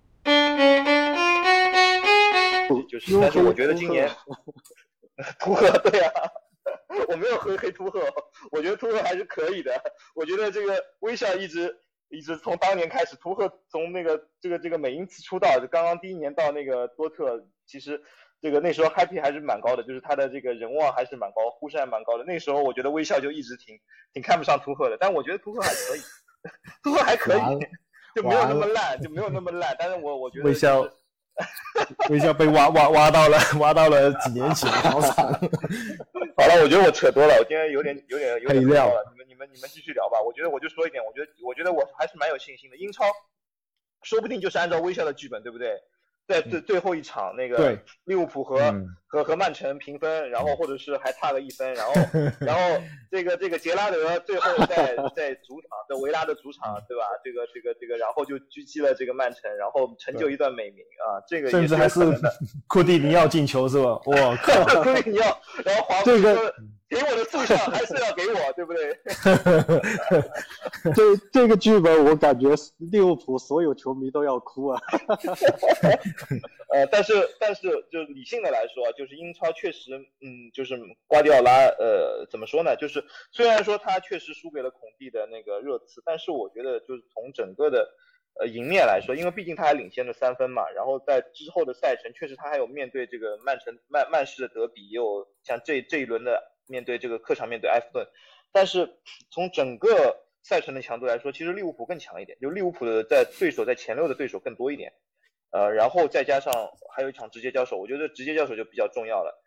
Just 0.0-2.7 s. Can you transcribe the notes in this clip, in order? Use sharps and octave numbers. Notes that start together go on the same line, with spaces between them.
D4
C#4
D4
F4
F#4
F#4
G#4
F#4